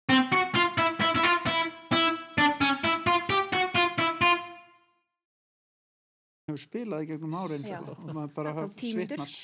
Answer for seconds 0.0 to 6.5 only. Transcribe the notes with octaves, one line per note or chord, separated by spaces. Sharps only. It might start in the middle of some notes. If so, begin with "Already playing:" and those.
C4
F#4
F4
E4
E4
E4
F4
E4
E4
D4
C#4
E4
F4
G4
F#4
F4
E4
F4